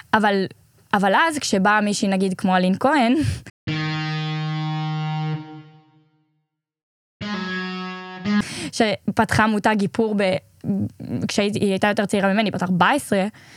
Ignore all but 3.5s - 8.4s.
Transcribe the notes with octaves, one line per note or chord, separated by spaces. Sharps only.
D#3
G#3
F#3
G#3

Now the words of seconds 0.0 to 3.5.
אבל, אבל אז כשבאה מישהי נגיד כמו אלין כהן,